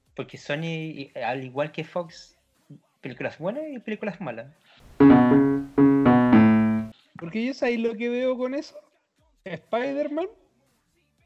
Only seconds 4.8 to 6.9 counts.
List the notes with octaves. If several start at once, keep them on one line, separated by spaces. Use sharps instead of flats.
C#3
B2
C#3
C#3
B2
A2